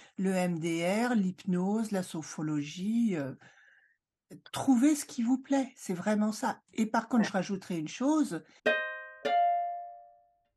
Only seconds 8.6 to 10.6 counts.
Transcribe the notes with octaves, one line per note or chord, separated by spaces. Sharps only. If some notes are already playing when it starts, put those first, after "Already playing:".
C5 D#5
D5 F5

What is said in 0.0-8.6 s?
Le MDR, l'hypnose, la sophologie. Euh, trouvez ce qui vous plaît, c'est vraiment ça. Et par contre, je rajouterai une chose,